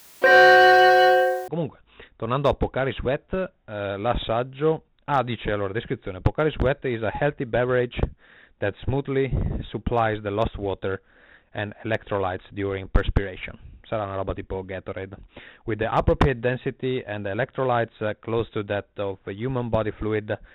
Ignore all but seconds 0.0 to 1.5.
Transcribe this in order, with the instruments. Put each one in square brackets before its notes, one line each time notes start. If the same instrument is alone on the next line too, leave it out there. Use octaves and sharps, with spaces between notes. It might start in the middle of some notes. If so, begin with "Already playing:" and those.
[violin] F#4 [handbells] C5 A#6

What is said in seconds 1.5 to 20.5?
Comunque, tornando a Pocari Sweat, eh, l'assaggio Ah, dice allora, descrizione. Pocari Sweat is a healthy beverage that smoothly supplies the lost water and electrolytes during perspiration. Sarà una roba tipo Gatorade. With the appropriate density and electrolytes uh, close to that of human body fluid,